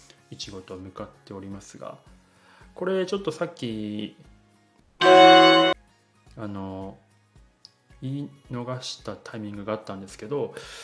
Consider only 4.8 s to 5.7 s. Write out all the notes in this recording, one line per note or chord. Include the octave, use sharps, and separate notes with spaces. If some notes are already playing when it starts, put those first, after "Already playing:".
E3 F#4 C#5 F#5 C6 G6